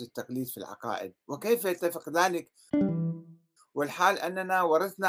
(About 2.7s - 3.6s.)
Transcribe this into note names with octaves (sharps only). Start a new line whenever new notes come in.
D4
G3
E3